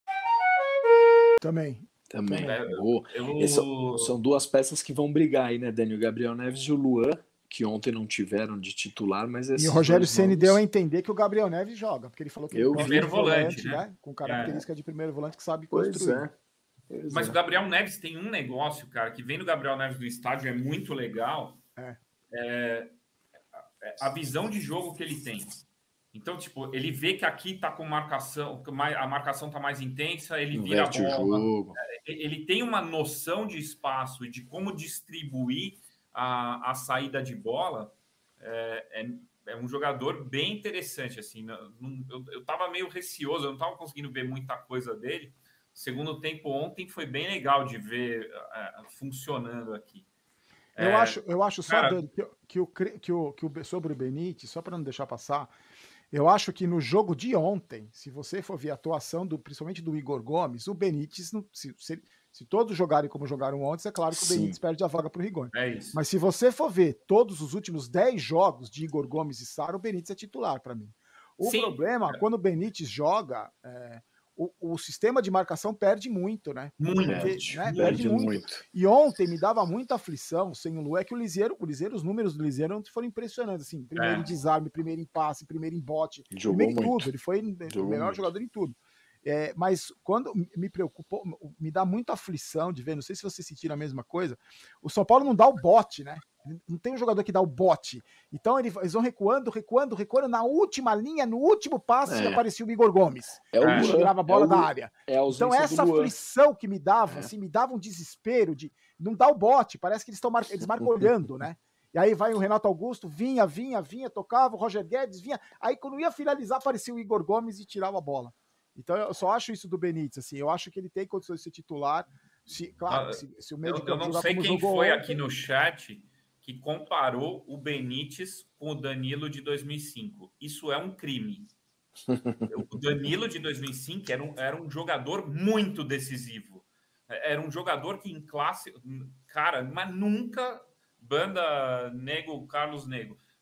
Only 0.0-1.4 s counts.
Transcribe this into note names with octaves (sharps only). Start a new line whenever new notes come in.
G5
A#5
F#5
C#5
A#4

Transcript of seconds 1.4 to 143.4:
Também. Também. É, eu, eu... São, são, duas peças que vão brigar aí, né, Daniel? O Gabriel Neves e o Luan que ontem não tiveram de titular, mas E o Rogério Ceni deu a entender que o Gabriel Neves joga, porque ele falou que eu ele primeiro volante, volante né? né? com característica é. de primeiro volante que sabe pois construir. É. Mas é. o Gabriel Neves tem um negócio, cara, que vem do Gabriel Neves do estádio é muito legal. É. é. é a visão de jogo que ele tem. Então, tipo, ele vê que aqui tá com marcação, a marcação tá mais intensa, ele vira a bola. Ele tem uma noção de espaço e de como distribuir a, a saída de bola, é, é, é, um jogador bem interessante. Assim, não, eu estava meio receoso, eu não estava conseguindo ver muita coisa dele. Segundo tempo ontem foi bem legal de ver é, funcionando aqui. Eu é, acho, eu acho só cara... que, que, o, que, o, que o sobre o Benítez, só para não deixar passar, eu acho que no jogo de ontem, se você for ver a atuação do, principalmente do Igor Gomes, o Benítez, se, se, se todos jogarem como jogaram ontem, é claro que Sim. o Benítez perde a vaga para o Rigoni. É isso. Mas se você for ver todos os últimos 10 jogos de Igor Gomes e Sara, o Benítez é titular para mim. O Sim. problema, quando o Benítez joga, é, o, o, sistema de marcação perde muito, né? Muito, Porque, né? perde muito. muito. E ontem me dava muita aflição sem o Lu, é que o Liseiro, o Liseiro, os números do Liseiro foram impressionantes, assim, primeiro é. em desarme, primeiro em passe, primeiro em bote, Jogou primeiro em muito. tudo, ele foi Jogou o melhor muito. jogador em tudo. É, mas quando me preocupou, me dá muita aflição de ver, não sei se vocês sentiram a mesma coisa, o São Paulo não dá o bote, né? Não tem um jogador que dá o bote. Então eles vão recuando, recuando, recuando. Na última linha, no último passe, é. aparecia o Igor Gomes. É o tirava a bola é o, da área. É então essa aflição que me dava, é. assim, me dava um desespero de não dar o bote. Parece que eles estão mar... eles marcam olhando, né? E aí vai o Renato Augusto, vinha, vinha, vinha, tocava, o Roger Guedes vinha. Aí quando ia finalizar, aparecia o Igor Gomes e tirava a bola. Então eu só acho isso do Benítez, assim, eu acho que ele tem condições de ser titular. Se, claro, ah, se, se o meio eu, eu não sei quem foi ontem, aqui no chat que comparou o Benítez com o Danilo de 2005. Isso é um crime. o Danilo de 2005 era um, era um jogador muito decisivo. Era um jogador que em classe, cara, mas nunca banda Nego, Carlos Nego.